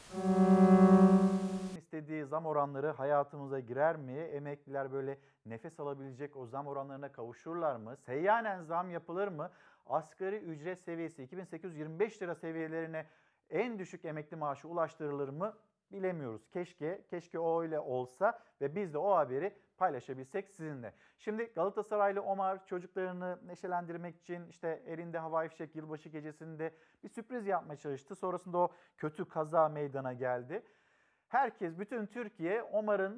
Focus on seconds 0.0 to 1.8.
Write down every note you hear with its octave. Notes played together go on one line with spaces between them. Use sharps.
F#3 G3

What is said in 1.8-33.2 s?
istediği zam oranları hayatımıza girer mi? Emekliler böyle nefes alabilecek o zam oranlarına kavuşurlar mı? Seyyanen zam yapılır mı? Asgari ücret seviyesi 2825 lira seviyelerine en düşük emekli maaşı ulaştırılır mı? Bilemiyoruz. Keşke, keşke o öyle olsa ve biz de o haberi paylaşabilsek sizinle. Şimdi Galatasaraylı Omar çocuklarını neşelendirmek için işte elinde havai fişek yılbaşı gecesinde bir sürpriz yapmaya çalıştı. Sonrasında o kötü kaza meydana geldi. Herkes, bütün Türkiye Omar'ın